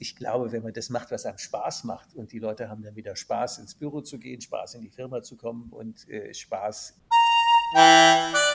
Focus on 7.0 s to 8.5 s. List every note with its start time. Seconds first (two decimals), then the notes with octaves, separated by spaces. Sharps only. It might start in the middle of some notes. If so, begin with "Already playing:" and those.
7.11 A#5
7.74 E3 G5
8.34 D5 F#6